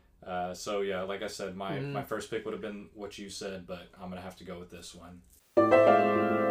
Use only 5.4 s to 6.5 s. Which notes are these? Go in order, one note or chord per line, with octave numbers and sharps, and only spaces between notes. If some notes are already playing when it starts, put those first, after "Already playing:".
A2 D5
A2 C5 E5
G#3 D5 F5
G#3
A2
A2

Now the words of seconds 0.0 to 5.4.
Uh, so yeah, like I said, my, my first pick would have been what you said, but I'm gonna have to go with this one.